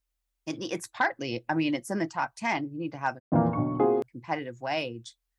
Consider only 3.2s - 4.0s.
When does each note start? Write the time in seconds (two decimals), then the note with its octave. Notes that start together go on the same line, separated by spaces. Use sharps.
3.32 F2 A#2 E3 A#3
3.53 B1 D3 C#6
3.80 A#3 C4 F4 F#4 G#4